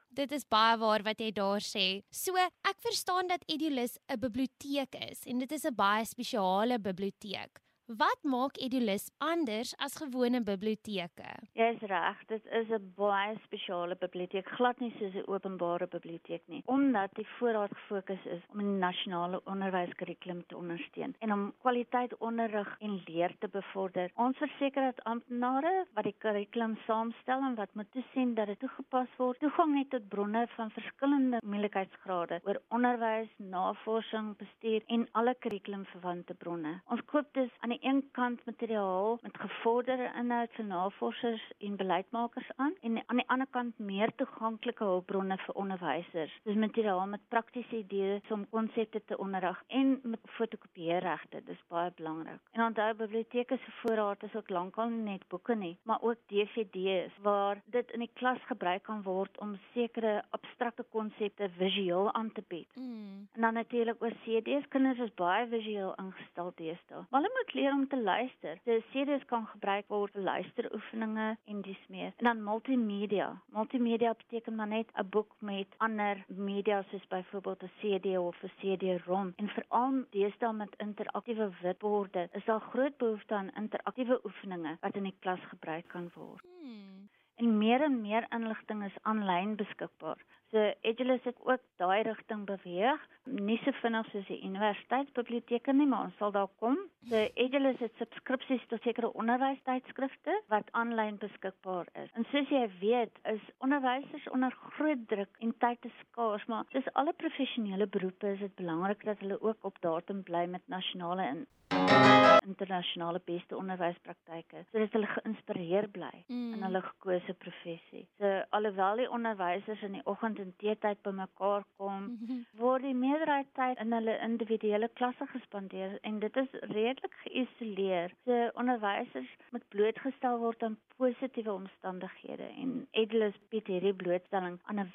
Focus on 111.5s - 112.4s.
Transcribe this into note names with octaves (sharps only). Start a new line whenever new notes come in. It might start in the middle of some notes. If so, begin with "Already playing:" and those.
F#2
C3 G#3
B4 C5 D#5 G#5
F3 E4 B4 E5 G#5